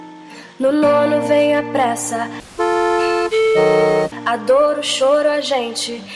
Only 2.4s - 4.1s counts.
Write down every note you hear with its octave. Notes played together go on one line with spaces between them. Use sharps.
F4 A4
A5
A4
D#3 F#3 D#5